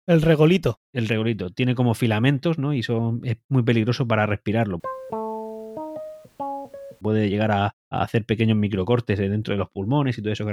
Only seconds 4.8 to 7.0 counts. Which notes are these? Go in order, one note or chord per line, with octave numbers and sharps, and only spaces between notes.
C5
A3
D#4
D#5
C#4
C#5